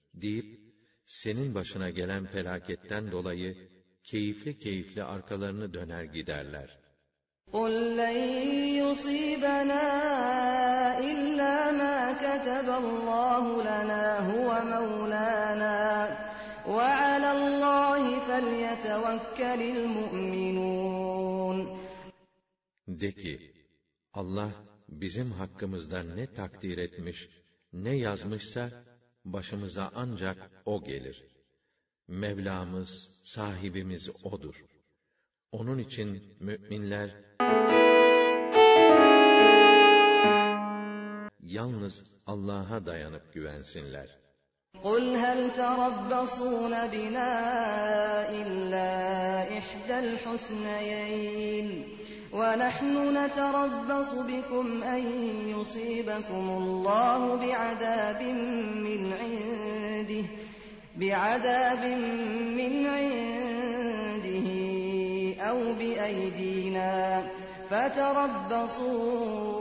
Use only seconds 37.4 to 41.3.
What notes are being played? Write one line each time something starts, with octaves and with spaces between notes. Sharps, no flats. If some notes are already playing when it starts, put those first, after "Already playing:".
Already playing: B3 G#4
A3
E4 B4
F#4 A4
E4
D#4
C#4 G#4
A3
G#3